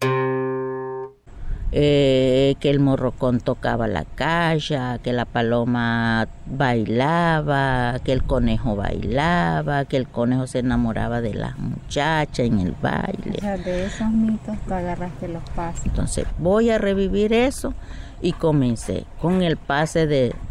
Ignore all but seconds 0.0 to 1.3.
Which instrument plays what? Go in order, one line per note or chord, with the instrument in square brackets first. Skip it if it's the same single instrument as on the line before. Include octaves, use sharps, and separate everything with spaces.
[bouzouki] C3